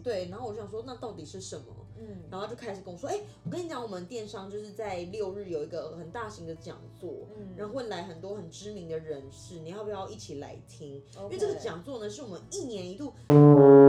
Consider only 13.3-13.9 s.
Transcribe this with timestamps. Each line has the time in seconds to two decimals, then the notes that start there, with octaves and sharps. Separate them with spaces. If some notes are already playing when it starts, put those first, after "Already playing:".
Already playing: D3
13.54 C#3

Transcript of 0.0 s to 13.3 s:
对，然后我就想说那到底是什么？嗯。然后就开始跟我说，哎，我跟你讲，我们电商就是在六日有一个很大型的讲座，嗯，然后会来很多很知名的人士，你要不要一起来听？因为这个讲座呢，是我们一年一度。